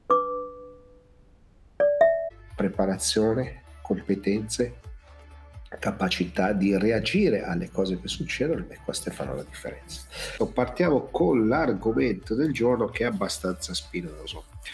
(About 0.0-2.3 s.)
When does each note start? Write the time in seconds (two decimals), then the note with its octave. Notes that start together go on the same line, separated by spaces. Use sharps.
0.10 D4 B4 D6
1.80 D5
2.01 E5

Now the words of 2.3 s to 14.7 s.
preparazione, competenze, capacità di reagire alle cose che succedono e queste fanno la differenza. Partiamo con l'argomento del giorno che è abbastanza spinoso.